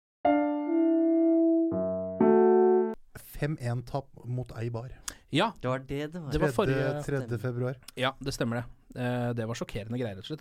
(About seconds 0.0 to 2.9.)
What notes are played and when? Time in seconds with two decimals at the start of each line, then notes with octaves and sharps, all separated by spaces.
0.25 D4 F5
0.68 E4
1.71 F#2
2.21 A3 F#4